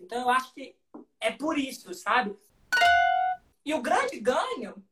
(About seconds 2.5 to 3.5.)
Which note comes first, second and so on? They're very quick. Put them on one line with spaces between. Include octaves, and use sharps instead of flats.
F#6 A#5 F5 F#5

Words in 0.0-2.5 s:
Então eu acho que é por isso, sabe?